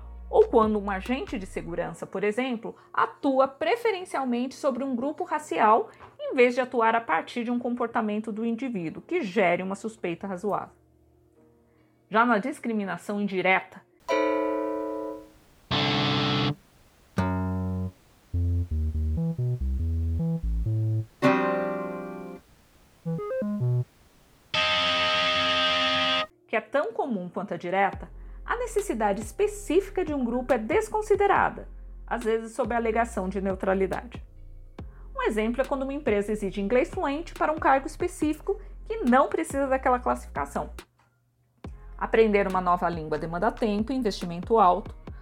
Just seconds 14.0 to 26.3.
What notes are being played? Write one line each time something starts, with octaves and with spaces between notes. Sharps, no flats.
D#4 A4 C5 C#5 E5 B5
C2 D3
F#2
F2
D#2
D#2
E3
B2
C2
E2
E3
A1
A2
F3 G3 G#3 C4 D4 F#4
E3
G#4
C5
G#3
B2
C4 A4 D#5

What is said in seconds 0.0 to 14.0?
quando um agente de segurança, por exemplo, atua preferencialmente sobre um grupo racial em vez de atuar a partir de um comportamento do indivíduo que gere uma suspeita razoável. Já na discriminação indireta,